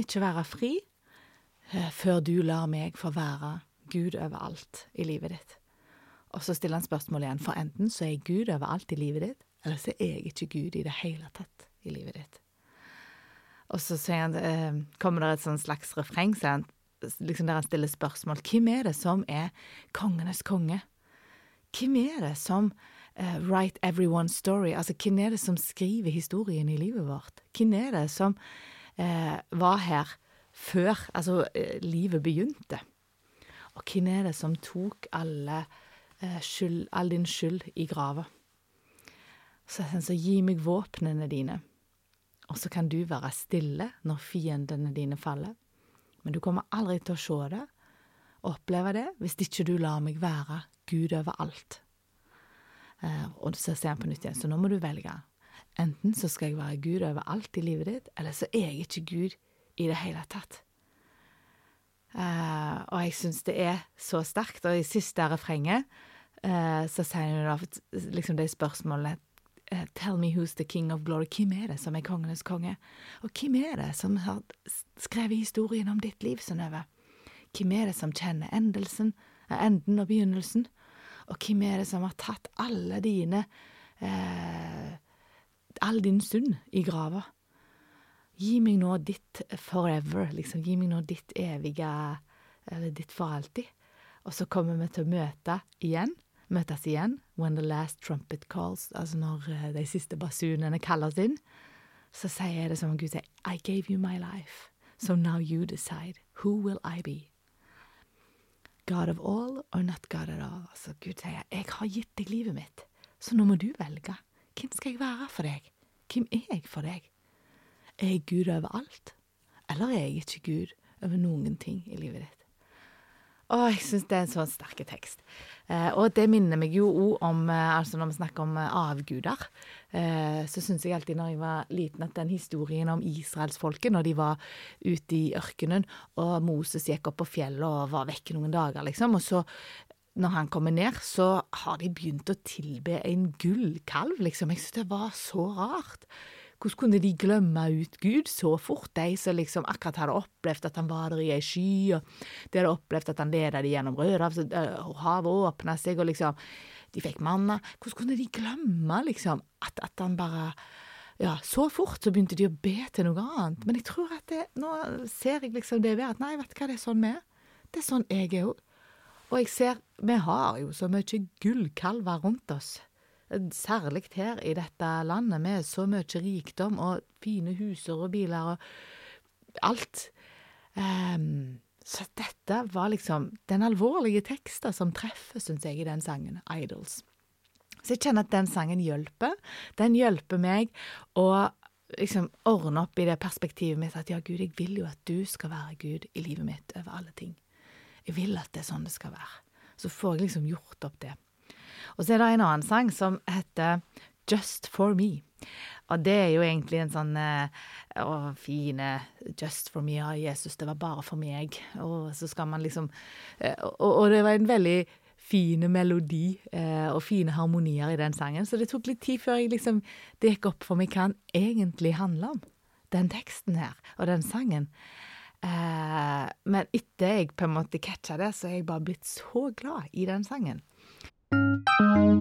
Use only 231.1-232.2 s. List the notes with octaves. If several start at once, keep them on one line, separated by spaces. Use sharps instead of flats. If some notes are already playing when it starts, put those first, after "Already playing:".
G#2 C#4 F6
G5 D#6 E6 G6
G#3
F#2 D#4